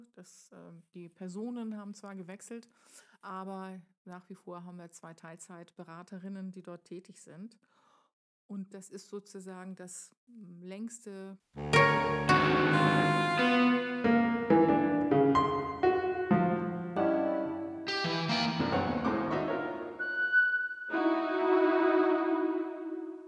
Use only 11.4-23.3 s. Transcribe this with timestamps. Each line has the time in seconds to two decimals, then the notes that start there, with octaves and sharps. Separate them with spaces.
11.56 D2
11.73 A#4 C#5
12.29 G#2 D3 D#3 F#4
12.73 F4
13.39 B3
14.04 A#3
14.50 E3
14.68 D4
15.11 C#3
15.35 C6
15.83 F#4
16.31 F3
16.97 G2 C#4 E4 G4 D5 D#5 F#5
17.88 G4
18.04 E3
18.29 A#3 G5
18.59 C2 F#2 D4
18.72 B1 G2 G#3 C4 C#5 F#5
18.87 D#2
19.05 D#2 A2 C3 G#3 C5 D6
19.31 D4 D#4 F#4 E5 C#6
19.48 F4 A#4 C#5
19.99 F#6
20.89 D#4 E4 F#4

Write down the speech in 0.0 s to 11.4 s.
Dass, äh, die Personen haben zwar gewechselt, aber nach wie vor haben wir zwei Teilzeitberaterinnen, die dort tätig sind. Und das ist sozusagen das längste